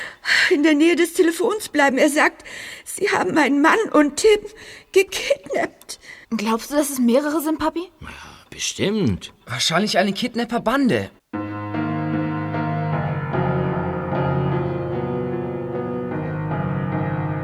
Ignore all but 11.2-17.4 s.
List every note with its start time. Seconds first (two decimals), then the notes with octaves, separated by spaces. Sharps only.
11.33 G#2
11.74 D#3 A#3
12.13 G#2
12.53 D#3 A#3
12.93 F#1
13.33 F2 C#3 F#3
13.72 F#1
14.12 F2 C#3 F#3
14.52 A#2
14.92 F#3 B3
15.32 A#2
15.72 F#3 B3
16.11 G#1
16.51 F#2 C#3
16.92 G#1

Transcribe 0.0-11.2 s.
in der Nähe des Telefons bleiben. Er sagt, sie haben meinen Mann und Tim gekidnappt. Glaubst du, dass es mehrere sind, Papi? Bestimmt. Wahrscheinlich eine Kidnapper-Bande.